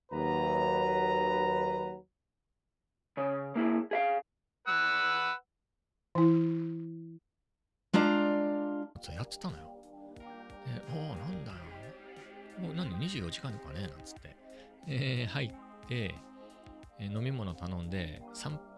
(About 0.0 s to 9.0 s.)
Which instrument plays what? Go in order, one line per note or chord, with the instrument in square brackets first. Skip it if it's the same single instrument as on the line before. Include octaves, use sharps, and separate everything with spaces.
[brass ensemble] D#2 F#3 B4 A#5
[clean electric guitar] C#3 C#5
A#3 E4 G#4
G#4 E5 F5
[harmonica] B4 F#5 E6
[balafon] E3 E4
[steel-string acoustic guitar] G#3 D4 F4 D5 A#5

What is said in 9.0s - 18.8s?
って、やってたのよ。で、おお、なんだよ。もう何 ?24 時間かねなんつって。え、入って、飲み物頼んで、